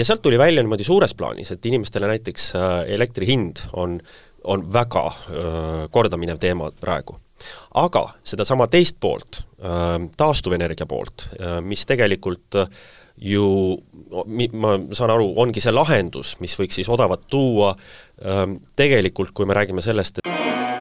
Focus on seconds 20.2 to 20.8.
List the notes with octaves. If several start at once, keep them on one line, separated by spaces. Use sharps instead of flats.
F3
D#4
A#3
B2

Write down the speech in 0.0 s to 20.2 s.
sealt tuli välja niimoodi suures plaanis, et inimestele näiteks äh, elektri hind on, on väga äh, kordaminev teema praegu. Aga sedasama teist poolt, äh, taastuvenergia poolt, äh, mis tegelikult ju ma saan aru, ongi see lahendus, mis võiks siis odavat tuua, ähm, tegelikult kui me räägime sellest,